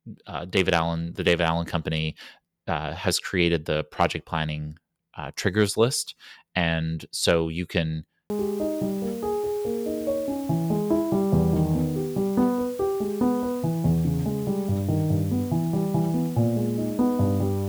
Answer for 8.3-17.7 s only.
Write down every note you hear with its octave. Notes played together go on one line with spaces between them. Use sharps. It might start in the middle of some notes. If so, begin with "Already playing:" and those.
Already playing: G#3
G4
D#4
G3
A#3
G#4
G#4
A#3
D#4
C#5
C#4
E3
G#3
E4
G3
E2
D#3
B3
G4
G3
B3
B4
G4
G#3
B3
B4
E3
E2
C#3
G#3
G3
G2
D#3
G2
B3
E3
G3
E3
B3
A#2
G#3
D#4
B3
G2
G3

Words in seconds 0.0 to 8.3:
uh, David Allen, the David Allen Company, uh, has created the project planning uh, triggers list. And so you can